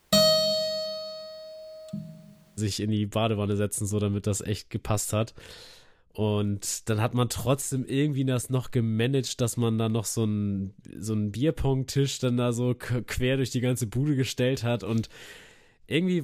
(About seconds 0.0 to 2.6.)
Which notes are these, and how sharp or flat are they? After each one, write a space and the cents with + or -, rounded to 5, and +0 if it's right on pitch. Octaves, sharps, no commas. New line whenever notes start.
D#5 +20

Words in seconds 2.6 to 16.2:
sich in die Badewanne setzen, so damit das echt gepasst hat. Und dann hat man trotzdem irgendwie das noch gemanagt, dass man da noch so einen so einen Bierpong-Tisch dann da so quer durch die ganze Bude gestellt hat. Und irgendwie